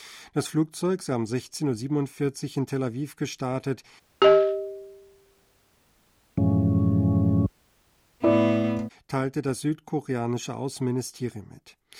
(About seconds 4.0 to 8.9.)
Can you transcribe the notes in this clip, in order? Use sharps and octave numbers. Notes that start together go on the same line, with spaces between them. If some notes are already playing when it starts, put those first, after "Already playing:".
G4 D#5
F#2 A2 E3 F3 G#3 C#4
A2 B3 E4 D5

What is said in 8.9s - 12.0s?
teilte das südkoreanische Außenministerium mit.